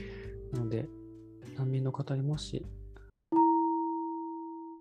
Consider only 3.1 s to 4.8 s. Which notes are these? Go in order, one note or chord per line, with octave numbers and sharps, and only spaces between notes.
E4 A#5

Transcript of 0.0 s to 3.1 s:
なので難民の方にもし